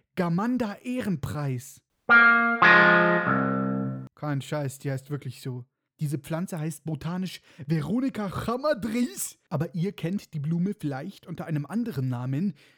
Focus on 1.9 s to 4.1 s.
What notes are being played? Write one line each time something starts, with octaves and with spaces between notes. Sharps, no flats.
A#3
F3 G#3
C2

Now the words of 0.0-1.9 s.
Gamanda Ehrenpreis.